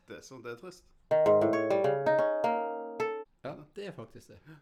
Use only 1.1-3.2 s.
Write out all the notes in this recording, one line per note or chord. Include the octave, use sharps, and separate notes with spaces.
D#3
G#2
A2
C#5
G3
C#3
D#4
C#4
A#3
A4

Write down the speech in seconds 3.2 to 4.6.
Ja, det er faktisk det.